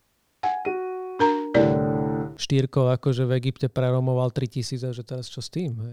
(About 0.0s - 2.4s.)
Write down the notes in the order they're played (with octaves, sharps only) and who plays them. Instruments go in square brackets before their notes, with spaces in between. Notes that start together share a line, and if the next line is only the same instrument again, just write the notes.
[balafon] F#5 [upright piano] G#5
[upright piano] F#4 D#7
[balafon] D4 A#4 A#5
[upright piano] C2 A2 D3 [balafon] A#4 D5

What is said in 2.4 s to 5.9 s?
4 akože v Egypte preromoval 3 tisíc a že teraz čo s tým?